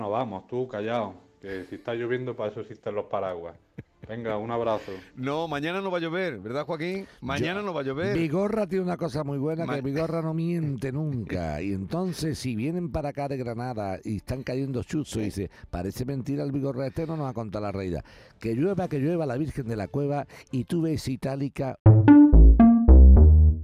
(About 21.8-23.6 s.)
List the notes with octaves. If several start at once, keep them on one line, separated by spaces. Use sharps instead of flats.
A2
D4
A1
A#3
C2
D#2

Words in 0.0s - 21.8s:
no vamos, tú callado, que si está lloviendo, para eso existen los paraguas. Venga, un abrazo. No, mañana no va a llover, ¿verdad, Joaquín? Mañana Yo- no va a llover. Vigorra tiene una cosa muy buena, Ma- que Vigorra no miente nunca. Y entonces, si vienen para acá de Granada y están cayendo chuzos, y dice, parece mentira el Vigorra este, no nos va a contar la reina. Que llueva, que llueva la Virgen de la Cueva, y tú ves Itálica